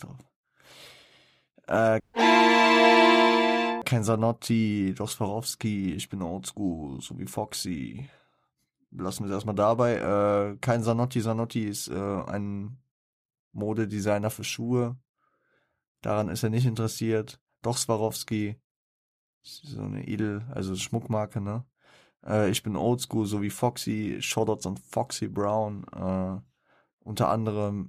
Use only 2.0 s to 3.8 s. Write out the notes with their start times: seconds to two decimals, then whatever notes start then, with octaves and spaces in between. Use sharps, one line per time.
2.18 A#3 E4 F4 A5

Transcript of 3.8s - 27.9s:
kein Zanotti, Dos Swarovski, ich bin oldschool, so wie Foxy. Lassen wir es erstmal dabei. Äh, kein Zanotti, Zanotti ist äh, ein Modedesigner für Schuhe. Daran ist er nicht interessiert. Doch Swarovski, so eine Edel, also Schmuckmarke, ne? Äh, ich bin oldschool, so wie Foxy, Shoutouts an Foxy Brown, äh, unter anderem